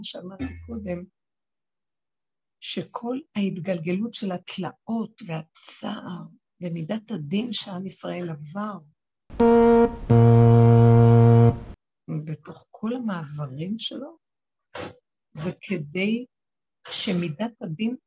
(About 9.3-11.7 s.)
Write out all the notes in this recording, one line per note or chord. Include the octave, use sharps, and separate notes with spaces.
A#3
A#2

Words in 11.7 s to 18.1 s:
בתוך כל המעברים שלו, זה כדי שמידת הדין